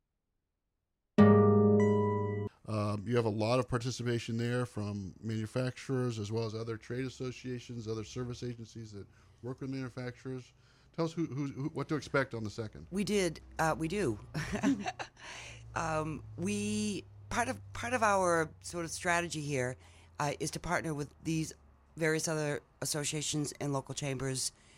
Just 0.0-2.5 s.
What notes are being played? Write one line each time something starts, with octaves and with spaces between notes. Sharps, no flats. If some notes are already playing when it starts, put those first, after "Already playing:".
G#2 G3 G#3 A#3
B5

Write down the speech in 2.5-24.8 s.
um, you have a lot of participation there from manufacturers as well as other trade associations, other service agencies that work with manufacturers. Tell us who, who, who what to expect on the second. We did. Uh, we do. um, we part of part of our sort of strategy here uh, is to partner with these various other associations and local chambers